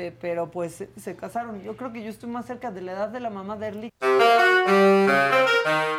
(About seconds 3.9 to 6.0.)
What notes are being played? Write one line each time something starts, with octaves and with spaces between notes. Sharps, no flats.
C3
A#3
F#4
G3
C#3
C4
A#4
D#3